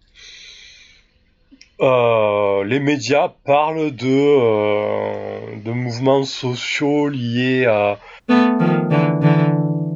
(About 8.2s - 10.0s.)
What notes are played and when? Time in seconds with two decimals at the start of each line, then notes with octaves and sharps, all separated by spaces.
8.29 A3 B3
8.59 D#3 F3
8.90 D3 E3
9.22 D3 E3